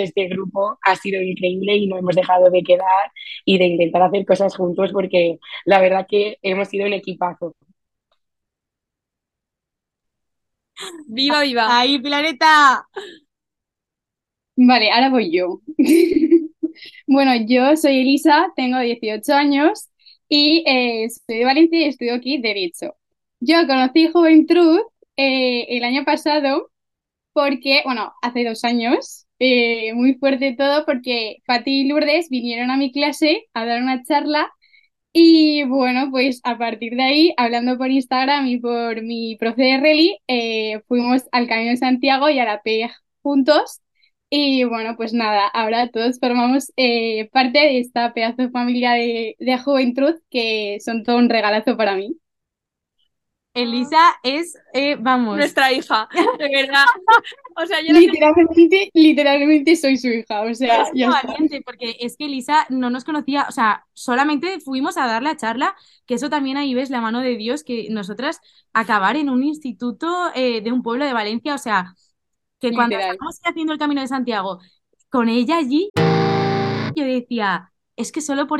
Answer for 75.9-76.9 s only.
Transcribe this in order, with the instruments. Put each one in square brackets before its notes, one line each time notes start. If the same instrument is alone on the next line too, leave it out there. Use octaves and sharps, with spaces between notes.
[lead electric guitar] A2 C#3 [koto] E3 [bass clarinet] G4 [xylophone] A#4